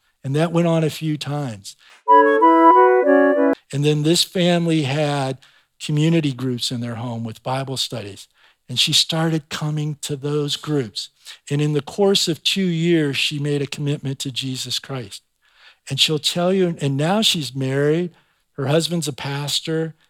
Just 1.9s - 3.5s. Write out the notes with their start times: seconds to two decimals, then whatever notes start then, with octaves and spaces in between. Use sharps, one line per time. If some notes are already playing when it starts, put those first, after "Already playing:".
2.08 D4 A4 C#5 B5
2.25 C#6
2.40 E4 B4 B5
2.72 F#4 B4
3.03 C#4 F#4 C#5 D5
3.35 C#4 E4 B4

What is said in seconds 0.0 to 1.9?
And that went on a few times.